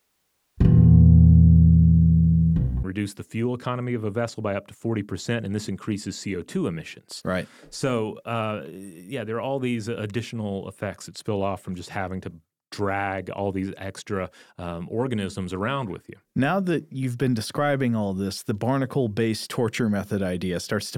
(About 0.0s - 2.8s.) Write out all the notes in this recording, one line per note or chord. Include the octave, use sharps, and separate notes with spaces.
E2 A#2
B1